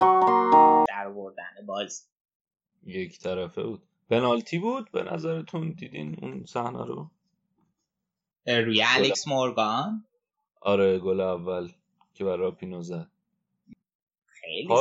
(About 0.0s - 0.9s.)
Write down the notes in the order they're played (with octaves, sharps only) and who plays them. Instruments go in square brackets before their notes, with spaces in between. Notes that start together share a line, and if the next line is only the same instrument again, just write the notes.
[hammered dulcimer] F#3 C#6
A#5
A#3 C6
D#3 A#5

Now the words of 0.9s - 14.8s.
در بردن بازی. یک طرفه بود. پنالتی بود به نظرتون؟ دیدین اون صحنه رو؟ روی الکس مورگان؟ آره گل اول. که برای پینو زد خیلی